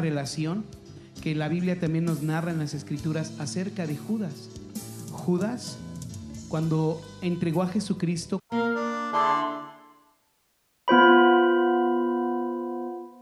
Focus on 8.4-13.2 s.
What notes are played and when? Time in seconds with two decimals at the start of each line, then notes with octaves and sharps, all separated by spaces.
8.52 A#3 A#4 F5
8.75 D4
9.13 D3 D4 E4 G#4 D5 C6
10.88 B3 F4 C5 B5